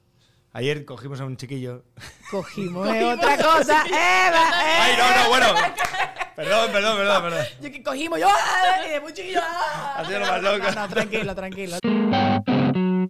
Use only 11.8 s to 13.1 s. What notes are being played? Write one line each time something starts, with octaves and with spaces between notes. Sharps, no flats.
G#3 A#3
G#2 G3 B3 C#5 G5
C#3 F#3 G#3 B3 C4
F#3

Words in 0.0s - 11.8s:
Ayer cogimos a un chiquillo. Cogimos de otra cosa. ¡Eva! ¡Ay, no, no, bueno! Perdón, perdón, perdón, perdón. Yo que cogimos, yo, ¡ah! y de muy chiquillo, ¡ah! Ha sido lo más loco. No, no, tranquilo, tranquilo.